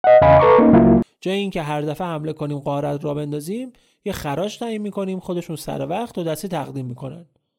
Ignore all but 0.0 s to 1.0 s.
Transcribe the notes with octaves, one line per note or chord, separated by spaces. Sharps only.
D#5 F#5
E2 C#3 D#5 F5 G#5 B5
A4 B4 A#5 C#6 D6
A#3 C#4 D#4
C#2 F#3 A#3 E4 F4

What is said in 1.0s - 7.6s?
جای اینکه هر دفعه حمله کنیم غارت راه بندازیم یه خراج تعیین می‌کنیم خودشون سر وقت دو دستی تقدیم می‌کنن.